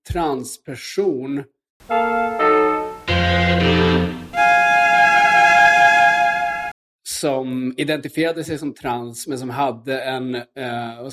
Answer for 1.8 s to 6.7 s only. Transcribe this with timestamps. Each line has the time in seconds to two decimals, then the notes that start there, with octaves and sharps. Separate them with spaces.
1.90 A#3 A4 F5
2.39 F#3 D#4 A4
3.08 F2 F3 G#3 F4 B4 C5
3.60 B2 D#4 G4 A4
4.35 F5 G#5